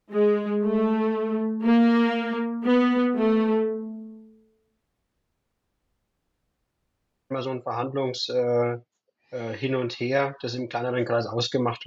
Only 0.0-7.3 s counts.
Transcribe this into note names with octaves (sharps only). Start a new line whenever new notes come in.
G#3
A3
A#3
B3
A3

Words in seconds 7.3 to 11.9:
mal so ein Verhandlungs äh, äh, hin und her, das im kleineren Kreis ausgemacht